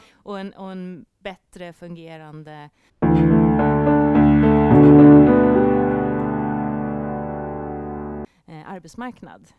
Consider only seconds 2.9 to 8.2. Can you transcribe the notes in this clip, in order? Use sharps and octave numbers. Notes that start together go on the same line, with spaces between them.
D2 E3
A3
D3
D4
D2
A3
B2 D3
D4
B3
G4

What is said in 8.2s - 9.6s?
eh, arbetsmarknad.